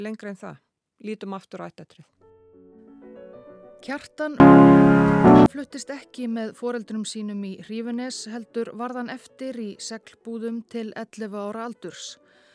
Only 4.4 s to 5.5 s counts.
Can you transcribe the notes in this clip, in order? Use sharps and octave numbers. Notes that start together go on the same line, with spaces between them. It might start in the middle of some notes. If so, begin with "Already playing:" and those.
Already playing: C#3 F3 G#3 C#4 F4
B2 F#3 A3 D4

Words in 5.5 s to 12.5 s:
fluttist ekki með foreldrum sínum í Hrífunes heldur varðan eftir í seglbúðum til 11 ára aldurs.